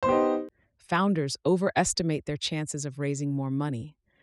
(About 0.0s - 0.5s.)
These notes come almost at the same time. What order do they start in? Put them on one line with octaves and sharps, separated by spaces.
C5 B3 G4 D#4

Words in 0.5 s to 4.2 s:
Founders overestimate their chances of raising more money,